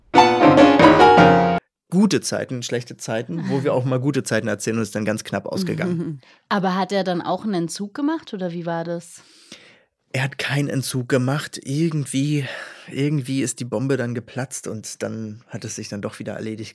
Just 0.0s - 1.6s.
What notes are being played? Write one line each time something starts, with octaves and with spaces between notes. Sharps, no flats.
A#2 B3 F#5 A5
D3 C4 C#4 D#4 F4
C#4 D4 F4 G#4
A#1 D#2 E3 D#4 C#5 B5
F#4 A#4 G#5
F2 C#3 A#4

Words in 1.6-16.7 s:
gute Zeiten, schlechte Zeiten, wo wir auch mal gute Zeiten erzählen und es ist dann ganz knapp ausgegangen. Aber hat er dann auch einen Entzug gemacht oder wie war das? Er hat keinen Entzug gemacht. Irgendwie, irgendwie ist die Bombe dann geplatzt und dann hat es sich dann doch wieder erledigt